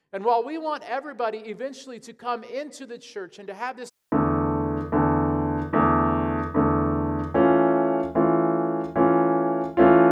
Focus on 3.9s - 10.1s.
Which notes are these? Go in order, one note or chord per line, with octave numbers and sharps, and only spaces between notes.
E2 D3 A3
E2 D3 A3
E2 D3 A3
E2 D3 A3
E3 A3 C#4 F4
E3 A3 C#4 F4
E3 A3 C#4 F4
E3 A3 C#4 F4